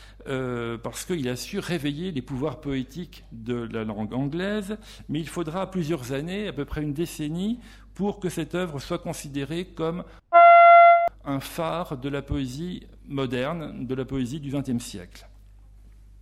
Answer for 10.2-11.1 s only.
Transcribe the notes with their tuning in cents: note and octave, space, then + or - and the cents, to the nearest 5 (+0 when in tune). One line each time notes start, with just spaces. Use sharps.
F5 -30